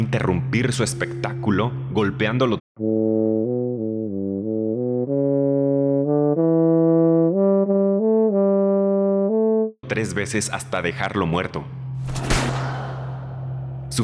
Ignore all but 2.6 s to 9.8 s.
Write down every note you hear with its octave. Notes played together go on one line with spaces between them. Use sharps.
A2
B2
A2
G2
A2
B2
C#3
D3
E3
G3
G3
A3
G3
A3